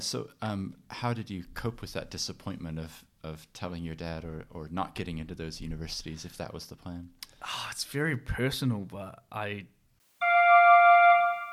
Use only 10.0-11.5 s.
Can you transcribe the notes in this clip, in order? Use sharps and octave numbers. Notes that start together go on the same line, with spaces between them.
F5 D6